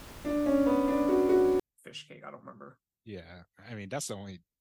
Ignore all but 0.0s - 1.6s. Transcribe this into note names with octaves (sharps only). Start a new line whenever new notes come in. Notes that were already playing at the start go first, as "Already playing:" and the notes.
D4
C#4
B3
D4
F#4
F#4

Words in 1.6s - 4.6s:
fish cake. I don't remember. Yeah, I mean, that's the only